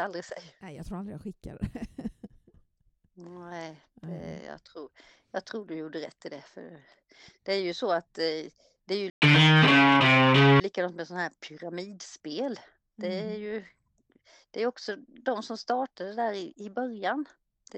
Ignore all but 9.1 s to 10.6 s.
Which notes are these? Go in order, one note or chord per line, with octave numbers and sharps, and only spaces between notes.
D3
D#3
C3
C#3
C3
C#3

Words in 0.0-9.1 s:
det aldrig säg. Nej, jag tror aldrig jag skickade det. Nej, det, Nej. jag, tror, jag tror du gjorde rätt i det. För det är ju så att eh, det är ju